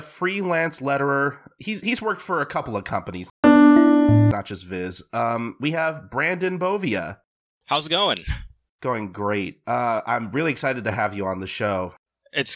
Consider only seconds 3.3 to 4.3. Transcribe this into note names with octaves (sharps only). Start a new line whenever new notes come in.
B3 D4
E4
A2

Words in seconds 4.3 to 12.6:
not just Viz. Um, we have Brandon Bovia. How's it going? Going great. Uh, I'm really excited to have you on the show. It's